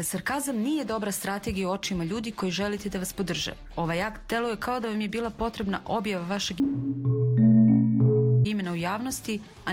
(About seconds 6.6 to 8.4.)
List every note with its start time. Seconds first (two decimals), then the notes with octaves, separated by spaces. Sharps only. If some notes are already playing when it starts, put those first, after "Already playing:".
Already playing: C#4
6.74 B2
7.05 B2
7.38 A3
7.68 C#4
8.01 B2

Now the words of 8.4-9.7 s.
imena u javnosti, a